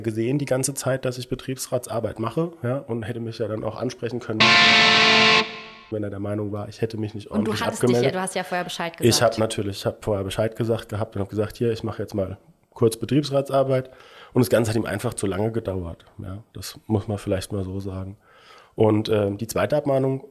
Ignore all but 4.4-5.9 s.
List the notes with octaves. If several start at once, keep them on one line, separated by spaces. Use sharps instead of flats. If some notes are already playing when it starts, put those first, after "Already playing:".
A3 F4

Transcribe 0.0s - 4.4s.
gesehen die ganze Zeit, dass ich Betriebsratsarbeit mache, ja, und hätte mich ja dann auch ansprechen können,